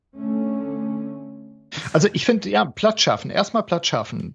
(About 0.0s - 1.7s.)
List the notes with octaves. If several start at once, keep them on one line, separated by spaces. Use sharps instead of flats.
D3 A3 C#4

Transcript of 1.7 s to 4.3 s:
also ich finde, ja, Platz schaffen, erstmal Platz schaffen.